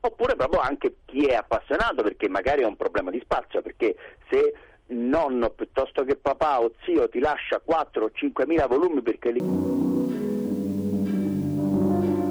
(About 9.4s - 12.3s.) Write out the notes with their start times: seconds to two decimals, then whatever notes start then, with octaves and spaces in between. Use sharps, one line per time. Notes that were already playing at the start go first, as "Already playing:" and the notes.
Already playing: D#3 F#3 B3
9.48 F#2
9.65 B3
9.81 F#3
9.96 B3
10.13 G#3
10.29 D#3
10.45 G2
10.61 B3
10.77 G#3
10.93 G2
11.09 F#3
11.25 D3
11.41 G2
11.57 G2
11.74 F#3
11.89 F4
12.05 D4